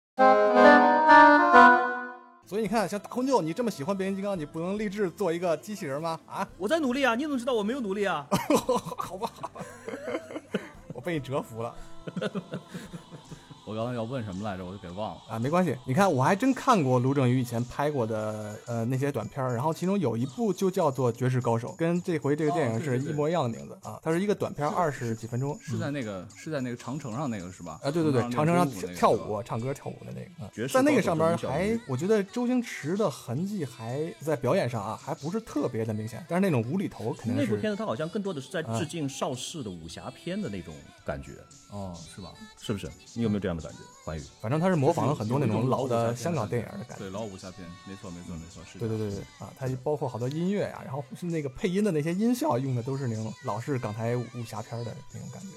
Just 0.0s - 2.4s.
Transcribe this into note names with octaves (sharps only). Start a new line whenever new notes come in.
G#3 C4 C5
B3
C5
D4 D5
D#4
D4 D5
F4
B3 B4